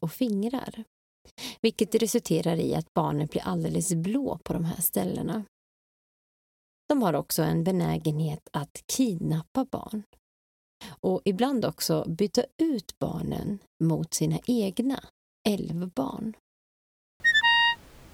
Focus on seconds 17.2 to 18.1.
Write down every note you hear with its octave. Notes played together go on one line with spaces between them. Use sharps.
A#6
A6
A#5